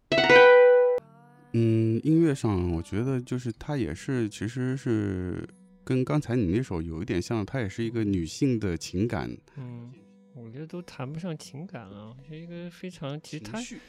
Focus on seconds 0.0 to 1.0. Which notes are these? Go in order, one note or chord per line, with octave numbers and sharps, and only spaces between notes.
E5
F#5
A#5
B4
G5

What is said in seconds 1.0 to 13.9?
嗯，音乐上我觉得就是他也是，其实是跟刚才你那首有一点像，它也是一个女性的情感。嗯，我觉得都谈不上情感啊，是一个非常其实他